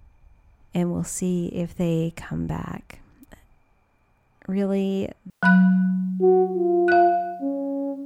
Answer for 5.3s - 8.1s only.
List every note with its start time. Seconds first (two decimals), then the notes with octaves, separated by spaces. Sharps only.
5.43 F#3 B5 F#6
6.21 F#4
6.54 F4
6.88 F5 F#6
7.42 C#4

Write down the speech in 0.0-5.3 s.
and we'll see if they come back really,